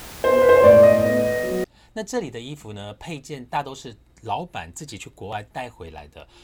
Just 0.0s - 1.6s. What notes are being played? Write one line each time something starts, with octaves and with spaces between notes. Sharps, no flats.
B3 C5
B4
C5
C#5
A2 D5
D#5
B3
F#3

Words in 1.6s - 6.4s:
那这里的衣服呢，配件大都是老板自己去国外带回来的，